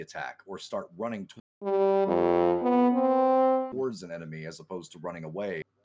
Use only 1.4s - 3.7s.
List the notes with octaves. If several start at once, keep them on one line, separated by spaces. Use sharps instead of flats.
G3
F2
B3
C4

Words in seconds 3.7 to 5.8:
towards an enemy as opposed to running away